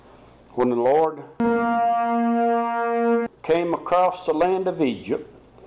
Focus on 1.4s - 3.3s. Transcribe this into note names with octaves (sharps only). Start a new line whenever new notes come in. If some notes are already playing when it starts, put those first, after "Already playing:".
Already playing: A#3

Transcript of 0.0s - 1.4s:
When the Lord